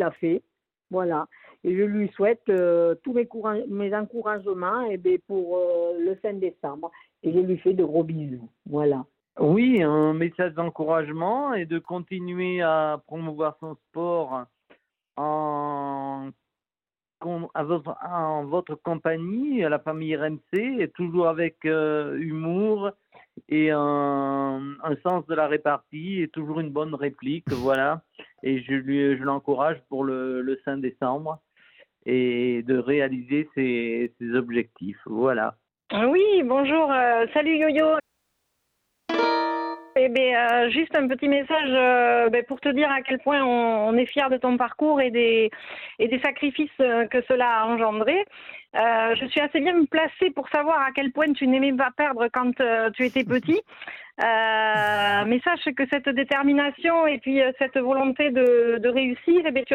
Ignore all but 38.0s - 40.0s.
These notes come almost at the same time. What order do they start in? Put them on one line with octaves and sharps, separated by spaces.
E4 D5 A#4 D#5